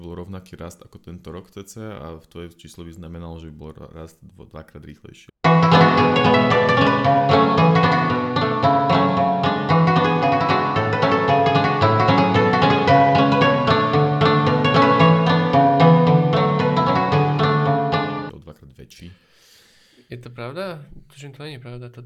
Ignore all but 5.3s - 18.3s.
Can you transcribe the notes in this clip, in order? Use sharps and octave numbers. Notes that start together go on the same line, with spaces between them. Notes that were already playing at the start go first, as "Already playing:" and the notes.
E3 F#4
E4
G#3 B3 D4
F#4
B2 G#4
C#5
G#3 B3
E5
B2 D5
D5
G#3 C#4
B4
C#3
F#3 A3 C#4
E3 G#4
F#4
B3 D4
F#4
B2
D4
A3
C#3 E4
F#3 A3 C#4
C#3
G#3 D4
E3 F#4
F#4
B3 D4
G#4
C#3 G#4
F#4
E4
G#3 D4 F#4
A2 A4
B4
F#3 A3 C#4
A4
C#3 G#4
G#4
G#3 D4
F#4
A2 E4
F#4
F#3 C#4
G#4
B2 A4
F#4
G#3 C#4
G#4
C#3 B4
G#3 C#4
B4
B2 C#5
A3 D4
D3
A3 D4
B2
C#5
A3 C#4
B4
E3 C#5
B3 D4
C#3
E3 B3
D3
F#3 A3
B2 B4
E4
F#3 C#4
F#4
D3 G#4
A3 D4
C#3
G#3 D4